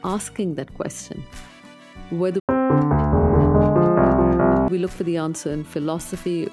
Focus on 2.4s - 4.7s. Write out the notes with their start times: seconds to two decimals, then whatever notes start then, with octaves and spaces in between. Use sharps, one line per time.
2.49 C4
2.70 D3
2.91 D2
3.12 E1
3.33 D3
3.55 G#3
3.76 F3
3.97 C2
4.18 F3
4.39 C2